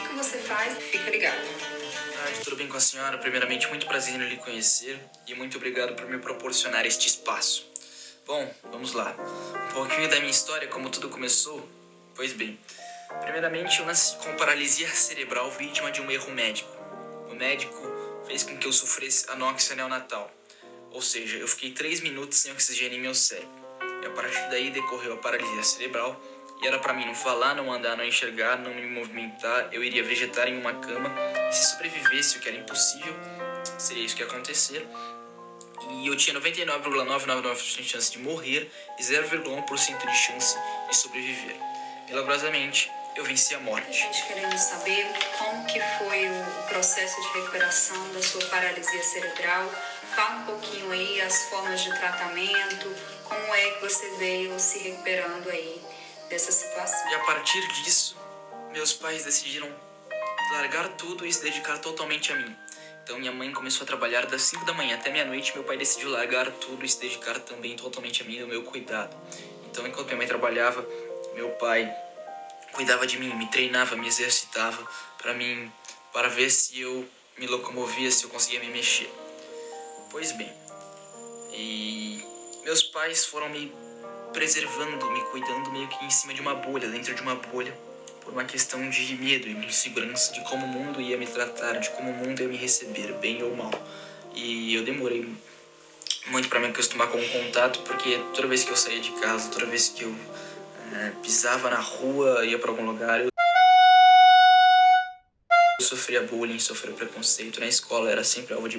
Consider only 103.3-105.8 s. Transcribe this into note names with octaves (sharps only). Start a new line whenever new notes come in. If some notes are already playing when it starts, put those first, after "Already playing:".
F5
F#5
F5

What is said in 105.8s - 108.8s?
sofria bullying, sofria preconceito. Na escola era sempre alvo de